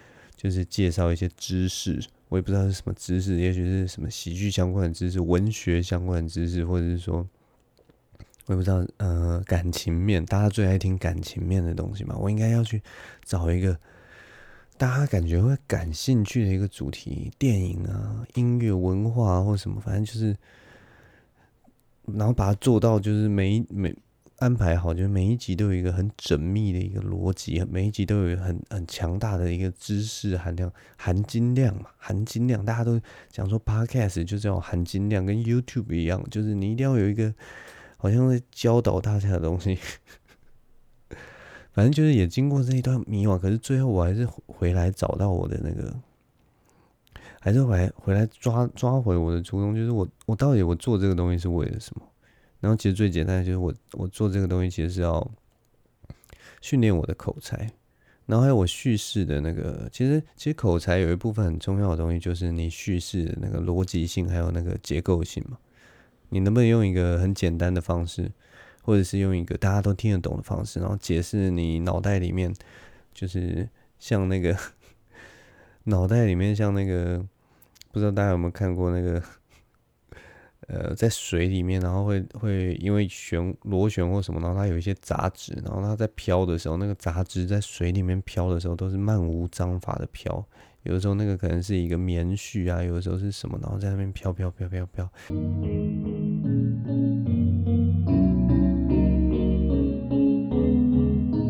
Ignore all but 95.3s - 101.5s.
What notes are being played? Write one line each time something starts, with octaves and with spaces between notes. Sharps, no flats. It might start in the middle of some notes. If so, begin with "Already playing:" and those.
Already playing: F#2 D#3 A#3 D#4
E2 D#3 G#3
E2 D#3 G#3
A#2 G#3 C#4
A#2 G#3 C#4
F#2 E3 A#3
F#2 E3 A#3
C#2 B2 F#3 C#4 E4
C#2 B2 F#3 C#4 E4
C#2 C#3 F#3 A#3 D#4
C#2 C#3 F#3 A#3 D#4
B2 G#3 C#4
B2 G#3 C#4
D#2 C#3 G#3 B3
D#2 C#3 G#3 B3
A#2 G#3 D#4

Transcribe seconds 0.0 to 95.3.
就是介绍一些知识，我也不知道是什么知识，也许是什么喜剧相关的知识、文学相关的知识，或者是说。我也不知道，呃，感情面，大家最爱听感情面的东西嘛。我应该要去找一个大家感觉会感兴趣的一个主题，电影啊、音乐、文化，或什么，反正就是，然后把它做到，就是每每安排好，就是每一集都有一个很缜密的一个逻辑，每一集都有很很强大的一个知识含量、含金量嘛，含金量。大家都讲说，Podcast 就这种含金量，跟 YouTube 一样，就是你一定要有一个。好像在教导大家的东西，反正就是也经过这一段迷惘，可是最后我还是回来找到我的那个，还是回来回来抓抓回我的初衷，就是我我到底我做这个东西是为了什么？然后其实最简单就是我我做这个东西其实是要训练我的口才，然后还有我叙事的那个，其实其实口才有一部分很重要的东西就是你叙事的那个逻辑性，还有那个结构性嘛。你能不能用一个很简单的方式，或者是用一个大家都听得懂的方式，然后解释你脑袋里面，就是像那个脑袋里面像那个，不知道大家有没有看过那个，呃，在水里面，然后会会因为旋螺旋或什么，然后它有一些杂质，然后它在飘的时候，那个杂质在水里面飘的时候，都是漫无章法的飘。有的时候那个可能是一个棉絮啊，有的时候是什么，然后在那边飘飘飘飘飘。